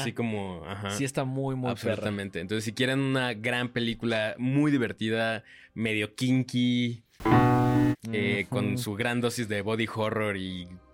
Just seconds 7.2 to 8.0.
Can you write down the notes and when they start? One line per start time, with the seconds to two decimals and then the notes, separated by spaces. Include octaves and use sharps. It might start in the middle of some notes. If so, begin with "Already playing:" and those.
7.25 A2
7.31 B2 D4
7.75 D4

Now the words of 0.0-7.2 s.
así como. Ajá. Sí está muy, muy perra. Absolutamente. Entonces, si quieren una gran película muy divertida, medio kinky,